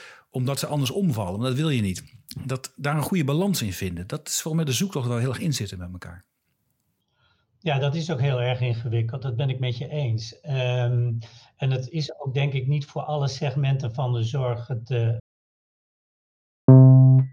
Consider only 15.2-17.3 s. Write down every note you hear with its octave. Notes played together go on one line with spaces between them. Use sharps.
C3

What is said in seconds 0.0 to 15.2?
omdat ze anders omvallen. Dat wil je niet. Dat daar een goede balans in vinden. Dat is volgens mij de zoektocht wel heel erg inzitten met elkaar. Ja, dat is ook heel erg ingewikkeld. Dat ben ik met je eens. Um, en het is ook denk ik niet voor alle segmenten van de zorg het, uh,